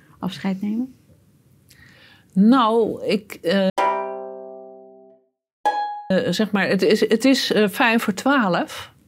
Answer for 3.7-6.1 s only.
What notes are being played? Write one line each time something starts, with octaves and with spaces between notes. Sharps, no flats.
C3 G3
G#5